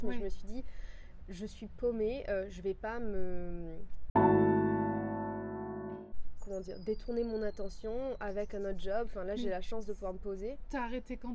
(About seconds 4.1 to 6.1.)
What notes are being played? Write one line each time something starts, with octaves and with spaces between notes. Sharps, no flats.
G#1 A3 E4 F#4 A5